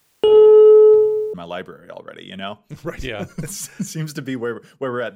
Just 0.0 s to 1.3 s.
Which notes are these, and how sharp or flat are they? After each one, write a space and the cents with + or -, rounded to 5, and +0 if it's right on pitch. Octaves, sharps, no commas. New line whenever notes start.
A4 -45